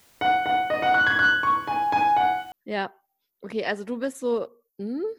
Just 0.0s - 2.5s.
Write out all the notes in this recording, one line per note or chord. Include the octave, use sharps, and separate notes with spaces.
F#5
F#5
D#5
F#5
F#6
G#6
F#6
C#6
G#5
G#5
F#5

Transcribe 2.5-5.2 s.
Ja. Okay, also du bist so, hm,